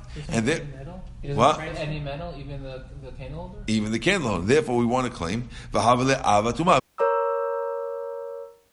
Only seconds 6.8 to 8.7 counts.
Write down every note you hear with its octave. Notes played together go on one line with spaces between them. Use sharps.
A#4 C#5 A#5 D6 E6